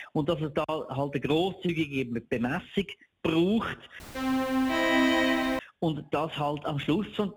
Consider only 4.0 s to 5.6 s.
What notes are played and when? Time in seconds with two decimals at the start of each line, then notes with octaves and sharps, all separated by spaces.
4.15 C4
4.68 E4 D#5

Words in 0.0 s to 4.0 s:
Und dass es da halt eine grosszügige Bemessung braucht